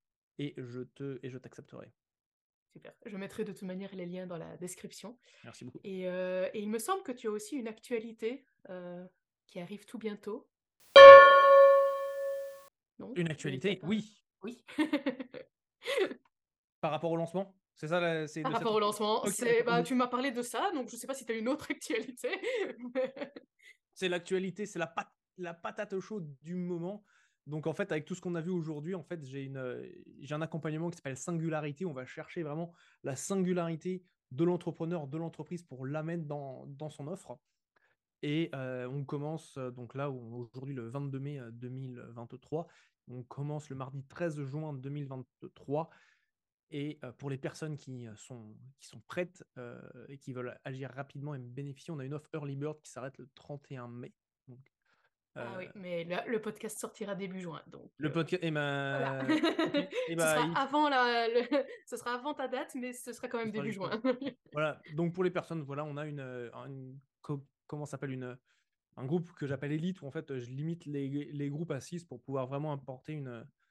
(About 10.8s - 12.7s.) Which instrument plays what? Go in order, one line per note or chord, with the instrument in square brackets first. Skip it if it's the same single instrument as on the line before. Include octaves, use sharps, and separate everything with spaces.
[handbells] C#5 C#6 A6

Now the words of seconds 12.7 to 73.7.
Non? Une Tu- actualité, oui. Oui. Par rapport au lancement, c'est ça la- c'est Par rapport au lancement, c'est, bah, tu m'as parlé de ça, donc je sais pas si tu as une autre actualité. c'est l'actualité, c'est la, pat- la patate chaude du moment. Donc en fait, avec tout ce qu'on a vu aujourd'hui, en fait, j'ai une, euh, j'ai un accompagnement qui s'appelle Singularité. On va chercher vraiment la singularité de l'entrepreneur, de l'entreprise pour l'amener dans, dans son offre. Et euh, on commence euh, donc là, aujourd'hui, le 22 mai euh, 2023. On commence le mardi 13 juin 2023. Et pour les personnes qui sont, qui sont prêtes euh, et qui veulent agir rapidement et bénéficier, on a une offre Early Bird qui s'arrête le 31 mai. Donc, Ah euh, oui, mais le, le podcast sortira début juin, donc. Le podcast. Eh voilà. ben, ok. Eh ce, ben, sera il- avant la, le- ce sera avant ta date, mais ce sera quand même sera début juin. Voilà. Donc pour les personnes, voilà, on a une, une- co- comment s'appelle une un groupe que j'appelle élite où en fait je limite les, les groupes à 6 pour pouvoir vraiment apporter une